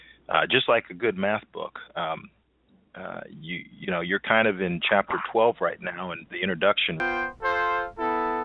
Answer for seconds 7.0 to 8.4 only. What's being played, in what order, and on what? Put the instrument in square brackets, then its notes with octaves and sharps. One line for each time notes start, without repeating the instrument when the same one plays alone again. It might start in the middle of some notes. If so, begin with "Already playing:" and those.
Already playing: [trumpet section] B3 F4 C5 G5
F4 A4 C5
B3 E4 A4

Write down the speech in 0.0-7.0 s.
uh, just like a good math book. Um, uh, you you know you're kind of in chapter 12 right now, and the introduction